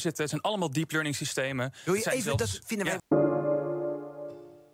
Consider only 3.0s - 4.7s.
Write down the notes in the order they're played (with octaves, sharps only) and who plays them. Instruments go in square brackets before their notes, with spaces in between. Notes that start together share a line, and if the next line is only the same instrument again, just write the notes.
[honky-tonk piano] D3 D4 F4 G#4 C#5